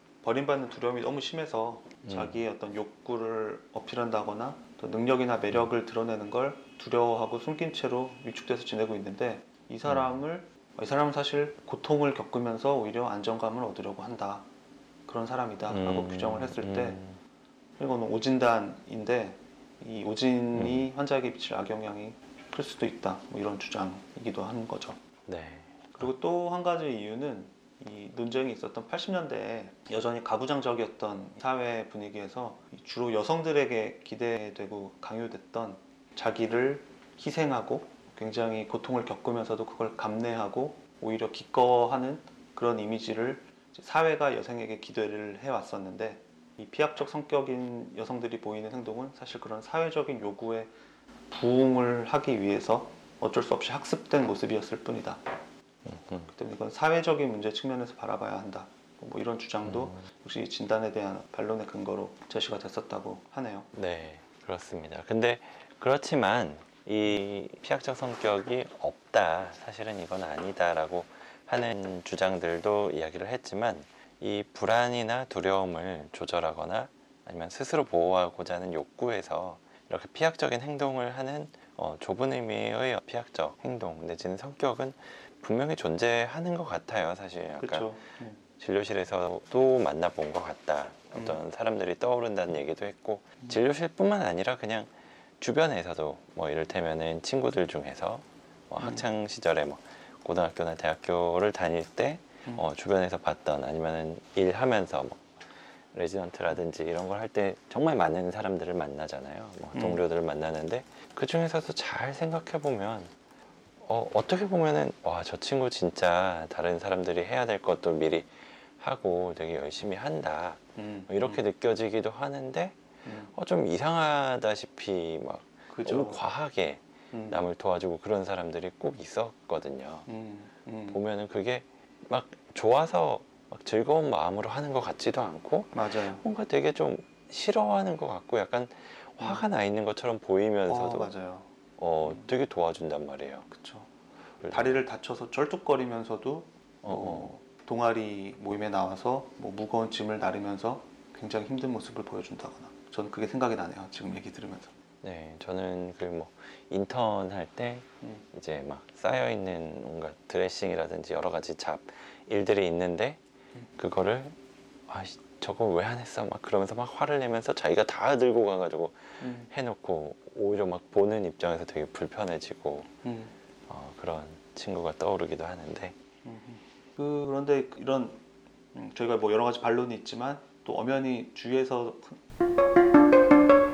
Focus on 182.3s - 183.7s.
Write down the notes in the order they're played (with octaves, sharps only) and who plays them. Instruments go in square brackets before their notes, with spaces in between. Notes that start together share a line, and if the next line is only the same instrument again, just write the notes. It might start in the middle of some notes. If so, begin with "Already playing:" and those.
[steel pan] F4
C#5
F4
D4
C5
D4
C#5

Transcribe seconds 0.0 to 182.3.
버림받는 두려움이 너무 심해서 음. 자기의 어떤 욕구를 어필한다거나 또 능력이나 매력을 드러내는 걸 두려워하고 숨긴 채로 위축돼서 지내고 있는데 이 사람을 이 사람은 사실 고통을 겪으면서 오히려 안정감을 얻으려고 한다. 그런 사람이다 라고 음, 규정을 했을 때 음, 이거는 오진단인데 이 오진이 환자에게 미칠 악영향이 클 수도 있다. 뭐 이런 주장이기도 한 거죠. 네. 그리고 또 한 가지 이유는 이 논쟁이 있었던 80년대에 여전히 가부장적이었던 사회 분위기에서 주로 여성들에게 기대되고 강요됐던 자기를 희생하고 굉장히 고통을 겪으면서도 그걸 감내하고 오히려 기꺼워하는 그런 이미지를 사회가 여성에게 기대를 해왔었는데 이 피약적 성격인 여성들이 보이는 행동은 사실 그런 사회적인 요구에 부응을 하기 위해서 어쩔 수 없이 학습된 모습이었을 뿐이다. 음, 음. 때문에 이건 사회적인 문제 측면에서 바라봐야 한다. 뭐 이런 주장도 음. 역시 진단에 대한 반론의 근거로 제시가 됐었다고 하네요. 네, 그렇습니다. 근데 그렇지만 이 피약적 성격이 없다, 사실은 이건 아니다라고 하는 주장들도 이야기를 했지만 이 불안이나 두려움을 조절하거나 아니면 스스로 보호하고자 하는 욕구에서 이렇게 피약적인 행동을 하는 어, 좁은 의미의 피약적 행동 내지는 성격은 분명히 존재하는 것 같아요, 사실. 약간 그렇죠. 진료실에서도 만나본 것 같다. 어떤 사람들이 떠오른다는 얘기도 했고 음. 진료실뿐만 아니라 그냥 주변에서도 뭐 이를테면은 친구들 중에서 뭐 음. 학창 시절에 뭐 고등학교나 대학교를 다닐 때 음. 어, 주변에서 봤던 아니면은 일하면서 뭐 레지던트라든지 이런 걸 할 때 정말 많은 사람들을 만나잖아요. 뭐 음. 동료들을 만나는데 그 중에서도 잘 생각해 보면 어, 어떻게 보면은 와 저 친구 진짜 다른 사람들이 해야 될 것도 미리 하고 되게 열심히 한다 음, 뭐 이렇게 느껴지기도 하는데 음, 어, 좀 이상하다시피 막 그죠. 너무 과하게 음, 남을 도와주고 그런 사람들이 꼭 있었거든요. 음, 음. 보면은 그게 막 좋아서 막 즐거운 마음으로 하는 것 같지도 않고 맞아요. 뭔가 되게 좀 싫어하는 것 같고 약간 화가 나 있는 것처럼 보이면서도 어, 맞아요. 어, 되게 도와준단 말이에요. 그렇죠. 다리를 다쳐서 쩔뚝거리면서도 어, 어, 동아리 모임에 나와서 뭐 무거운 짐을 나르면서 굉장히 힘든 모습을 보여준다거나 저는 그게 생각이 나네요. 지금 얘기 들으면서. 네, 저는 그 뭐 인턴 할 때 음, 이제 막 쌓여 있는 뭔가 드레싱이라든지 여러 가지 잡 일들이 있는데 음. 그거를 아 씨, 저거 왜 안 했어 막 그러면서 막 화를 내면서 자기가 다 들고 가가지고 음, 해놓고 오히려 막 보는 입장에서 되게 불편해지고 음. 어, 그런 친구가 떠오르기도 하는데 그, 그런데 이런 음, 저희가 뭐 여러 가지 반론이 있지만 또 엄연히 주위에서